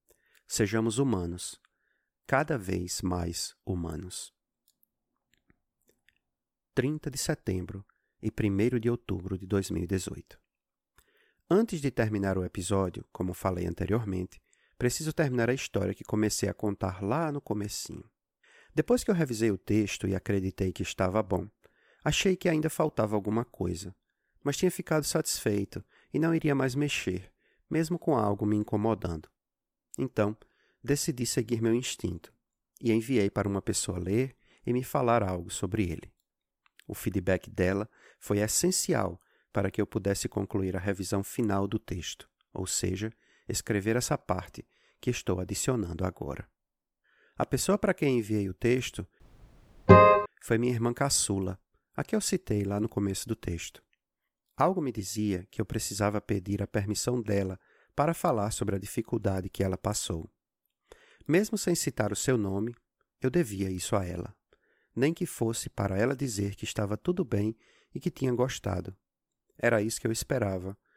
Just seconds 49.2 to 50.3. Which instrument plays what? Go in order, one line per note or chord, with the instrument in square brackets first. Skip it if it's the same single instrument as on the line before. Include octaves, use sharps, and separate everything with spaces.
[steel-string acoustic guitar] G#4 D#5 [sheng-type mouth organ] C5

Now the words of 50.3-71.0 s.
foi minha irmã caçula, a que eu citei lá no começo do texto. Algo me dizia que eu precisava pedir a permissão dela para falar sobre a dificuldade que ela passou. Mesmo sem citar o seu nome, eu devia isso a ela nem que fosse para ela dizer que estava tudo bem e que tinha gostado. Era isso que eu esperava,